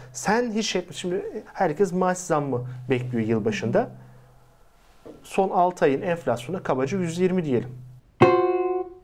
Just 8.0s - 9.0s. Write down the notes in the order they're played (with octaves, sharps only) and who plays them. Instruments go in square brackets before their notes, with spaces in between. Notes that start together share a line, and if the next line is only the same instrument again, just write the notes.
[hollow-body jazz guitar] F4 F#4 C5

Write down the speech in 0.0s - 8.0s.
sen hiç şey şimdi herkes maaş zammı bekliyor yılbaşında. Son 6 ayın enflasyonu kabaca 120 diyelim.